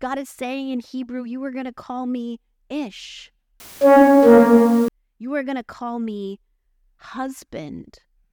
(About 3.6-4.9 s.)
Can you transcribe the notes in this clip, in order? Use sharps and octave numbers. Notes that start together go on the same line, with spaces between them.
C#4
A#3